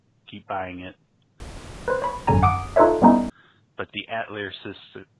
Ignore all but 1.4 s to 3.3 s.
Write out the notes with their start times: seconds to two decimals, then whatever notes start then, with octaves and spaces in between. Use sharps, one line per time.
1.88 B4 C5
2.02 C#5 B5
2.27 G#1 F#2 D3 C#4 G#5 A#5
2.43 F#5 D6 D#6 D7
2.76 D#4 F4 A4 B4 C#5 E5
3.02 G3 B3 C#4 D#4 E4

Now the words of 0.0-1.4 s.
keep buying it.